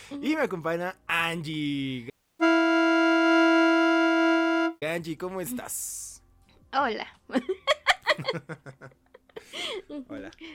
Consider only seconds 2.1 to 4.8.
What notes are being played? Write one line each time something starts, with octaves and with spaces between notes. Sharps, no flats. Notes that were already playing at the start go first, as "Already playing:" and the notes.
E4 F5